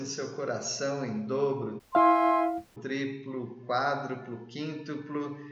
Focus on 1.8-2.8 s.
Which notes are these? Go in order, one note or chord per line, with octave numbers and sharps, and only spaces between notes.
E4 E5 F5 G#5 C6